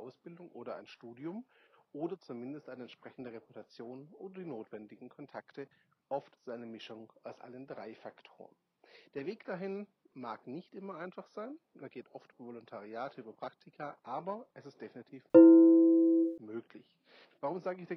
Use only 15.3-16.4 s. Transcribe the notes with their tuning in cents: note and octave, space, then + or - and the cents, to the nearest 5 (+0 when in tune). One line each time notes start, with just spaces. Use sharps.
E4 +0 C5 -40